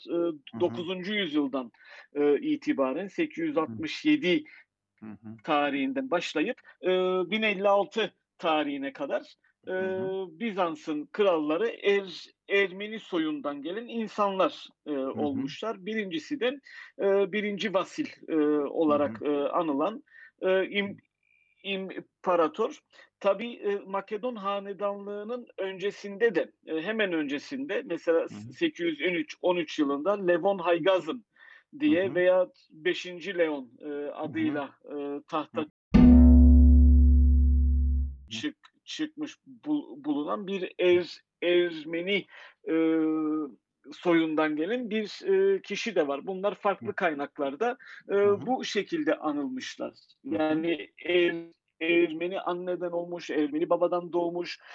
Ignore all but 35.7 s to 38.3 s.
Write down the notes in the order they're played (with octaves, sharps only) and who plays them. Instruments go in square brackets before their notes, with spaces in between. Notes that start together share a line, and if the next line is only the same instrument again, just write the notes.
[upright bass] C#2 B3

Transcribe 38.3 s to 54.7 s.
çık çıkmış bul, bulunan bir er, Ermeni e, soyundan gelen bir e, kişi de var. Bunlar farklı kaynaklarda e, bu şekilde anılmışlar. Yani er, Ermeni anneden olmuş, Ermeni babadan doğmuş